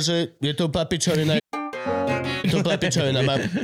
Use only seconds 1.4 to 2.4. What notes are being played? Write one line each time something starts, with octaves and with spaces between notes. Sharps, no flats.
D4 G5
B2 C5
F#2 A#3 C#4
F1 G#3 F4 C5 D#5
F#3 C#4